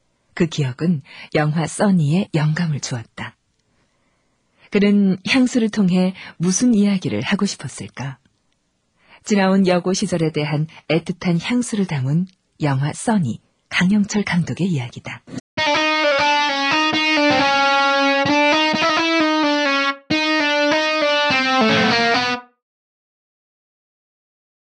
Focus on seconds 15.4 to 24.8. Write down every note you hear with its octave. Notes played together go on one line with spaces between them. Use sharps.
D#4
D4
D#4
D4
C#4
D4
C#4
D#4
D#4
D4
C4
C#4
C#4
D4
D#4
D#4
E4
D#4
E4
D#4
D4
C#4
D#4
D4
D#4
D4
C4
A3
C#4
C4
B3
A#3
B3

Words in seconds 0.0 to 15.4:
그 기억은 영화 써니에 영감을 주었다. 그는 향수를 통해 무슨 이야기를 하고 싶었을까? 지나온 여고 시절에 대한 애틋한 향수를 담은 영화 써니, 강영철 감독의 이야기다.